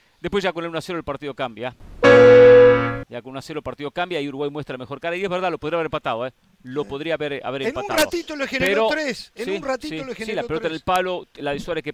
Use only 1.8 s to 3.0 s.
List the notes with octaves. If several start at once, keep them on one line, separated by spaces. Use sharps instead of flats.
A#2 C#4 B4 C#5